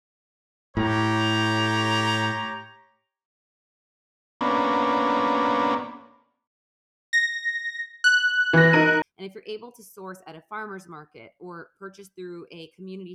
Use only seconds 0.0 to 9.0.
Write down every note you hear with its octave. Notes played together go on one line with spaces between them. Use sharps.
A2 G4 C#5 A#5
A#3 B3 C#4 D4
A#6
F#6
E3 A#6
D#4 A#4 D#7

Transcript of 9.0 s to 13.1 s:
And if you're able to source at a farmer's market or purchase through a community